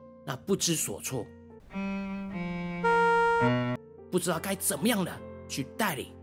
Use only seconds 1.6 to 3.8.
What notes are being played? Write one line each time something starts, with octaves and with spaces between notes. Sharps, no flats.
G3
F3
A#4
B2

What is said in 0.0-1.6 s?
那不知所措，